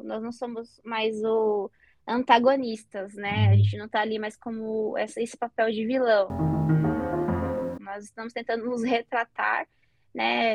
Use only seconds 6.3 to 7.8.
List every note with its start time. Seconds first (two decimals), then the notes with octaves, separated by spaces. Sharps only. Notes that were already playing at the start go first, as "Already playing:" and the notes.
Already playing: F1
6.39 D#3
6.53 D#3
6.69 D#3
6.84 D#2
6.99 C4
7.13 F4
7.28 F2
7.42 C4
7.58 C4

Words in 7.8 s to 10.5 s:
Nós estamos tentando nos retratar né?